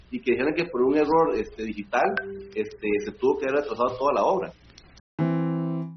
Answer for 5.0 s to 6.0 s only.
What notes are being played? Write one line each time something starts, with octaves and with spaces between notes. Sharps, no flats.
E3 C4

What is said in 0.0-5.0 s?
y que dijeran que por un error este, digital este, se tuvo que haber atrasado toda la obra.